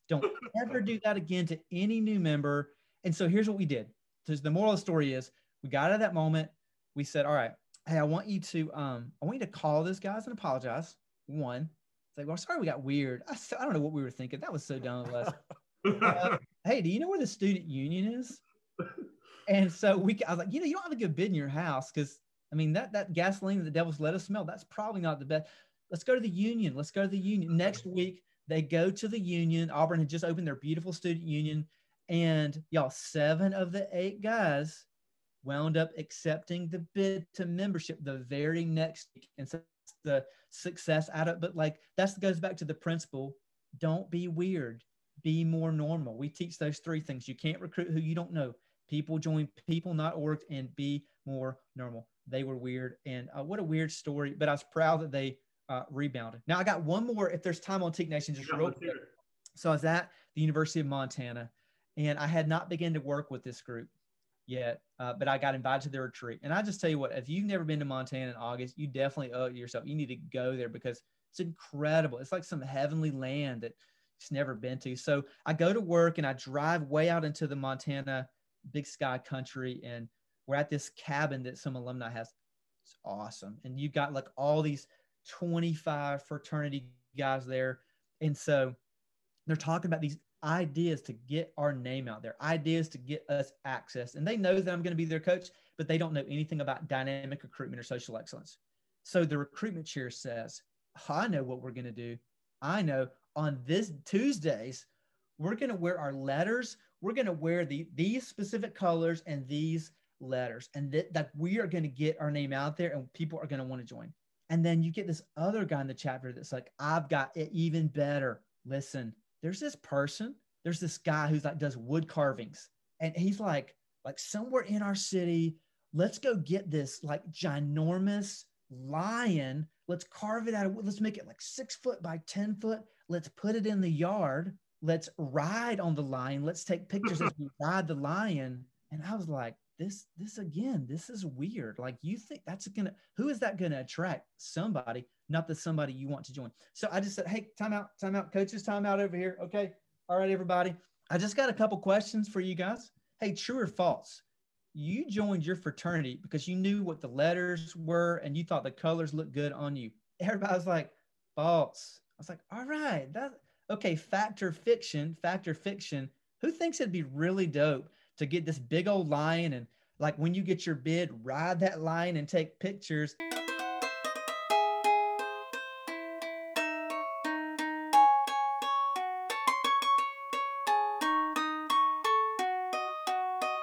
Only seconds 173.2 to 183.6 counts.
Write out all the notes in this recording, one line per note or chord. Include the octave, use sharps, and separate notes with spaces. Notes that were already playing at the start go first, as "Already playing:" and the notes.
Already playing: E4
F#5
E5
C5
F#5
C5 E5
D#5
D#5
E5
G#4 E5
G#4
C5
C5
E4
E4
D#4 E5
C#5
D#4
D#4
C#5 G#5
C#5 G#5
C#5
F#4
C#5 A5
C6
C#5 C#6
C#6
C#5
C#5
G#4 A5
D#4 C#6
D#4 D#6
D#4 C#6
A4 C#6
F#4
D#5
F#4
D#5